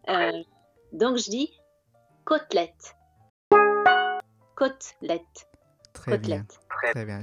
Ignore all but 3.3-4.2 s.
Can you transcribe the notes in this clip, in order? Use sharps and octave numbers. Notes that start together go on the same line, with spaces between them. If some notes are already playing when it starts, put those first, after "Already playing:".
G#4
F#5